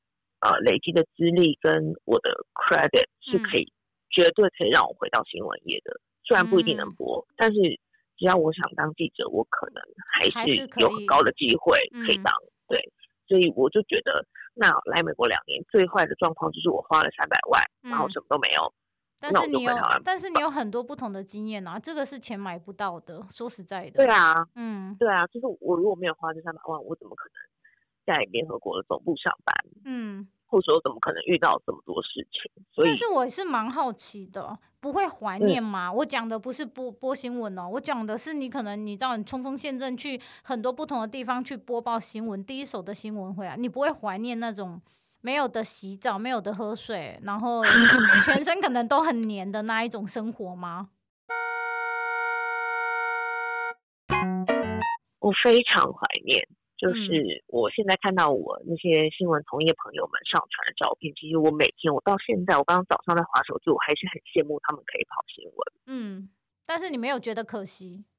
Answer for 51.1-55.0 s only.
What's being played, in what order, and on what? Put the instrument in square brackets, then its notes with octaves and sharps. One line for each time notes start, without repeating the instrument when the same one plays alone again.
[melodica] A#4 F#5
[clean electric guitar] C#2 F#4 G#5 C6
F#3
B3 C#4 A#4 D5 E5
F#2 A3
A5 A#5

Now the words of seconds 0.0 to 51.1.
呃累积的资历跟我的 credit 是可以、嗯、绝对可以让我回到新闻业的。虽然不一定能播，嗯、但是只要我想当记者，我可能还是有很高的机会可以当。以对，所以我就觉得，那来美国两年最坏的状况就是我花了三百万，嗯、然后什么都没有。但是你有，但是你有很多不同的经验啊，这个是钱买不到的。说实在的，对啊，嗯，对啊，就是我如果没有花这三百万，我怎么可能在联合国的总部上班？嗯，或者说怎么可能遇到这么多事情？所以，但是我是蛮好奇的，不会怀念吗？嗯、我讲的不是播播新闻哦，我讲的是你可能你到，你冲锋陷阵去很多不同的地方去播报新闻，第一手的新闻回来，你不会怀念那种。没有的洗澡，没有的喝水，然后全身可能都很黏的那一种生活吗？